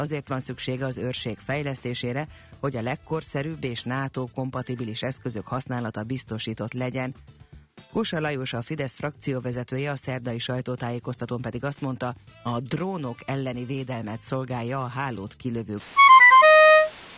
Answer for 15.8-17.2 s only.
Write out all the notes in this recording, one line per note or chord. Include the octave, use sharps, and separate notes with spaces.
C#6
C6
B5
C6
D#5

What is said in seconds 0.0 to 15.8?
azért van szüksége az őrség fejlesztésére, hogy a legkorszerűbb és NATO-kompatibilis eszközök használata biztosított legyen, Kósa Lajos, a Fidesz frakcióvezetője a szerdai sajtótájékoztatón pedig azt mondta, a drónok elleni védelmet szolgálja a hálót kilövő